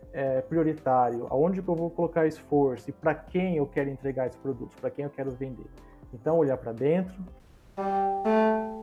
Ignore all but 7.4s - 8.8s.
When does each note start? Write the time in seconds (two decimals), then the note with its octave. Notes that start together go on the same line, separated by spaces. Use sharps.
7.78 G3
8.26 A3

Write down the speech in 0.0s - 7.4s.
é, prioritário, aonde que eu vou colocar esforço e para quem eu quero entregar esses produtos, para quem eu quero vender. Então, olhar para dentro,